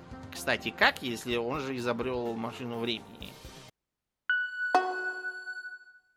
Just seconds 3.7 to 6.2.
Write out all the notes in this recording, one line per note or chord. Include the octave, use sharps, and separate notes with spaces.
F#6
F#4